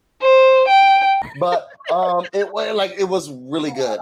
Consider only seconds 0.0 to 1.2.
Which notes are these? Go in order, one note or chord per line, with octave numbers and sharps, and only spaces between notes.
C5
G5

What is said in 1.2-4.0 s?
But um, it was like it was really good.